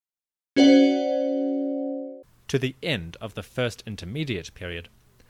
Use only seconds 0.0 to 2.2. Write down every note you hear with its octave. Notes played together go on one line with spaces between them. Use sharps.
C#4 F#4 C5 D5 F#5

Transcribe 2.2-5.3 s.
to the end of the First Intermediate period